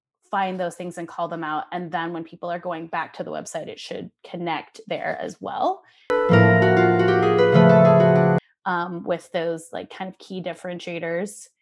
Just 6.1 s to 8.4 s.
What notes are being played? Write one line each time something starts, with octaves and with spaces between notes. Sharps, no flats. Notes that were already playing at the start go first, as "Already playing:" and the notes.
Already playing: D4 A4 B4
A2 F3 A#3 A#4
F#4
F4
F#4
G4
G#4
B4
C#3 F3 A3 B4
A4
G#4
F#4
D4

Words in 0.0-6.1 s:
find those things and call them out and then when people are going back to the website it should connect there as well